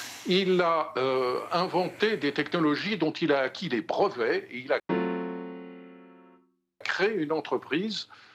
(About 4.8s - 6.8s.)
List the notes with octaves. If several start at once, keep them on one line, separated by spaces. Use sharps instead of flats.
F#3 A3 C4 F4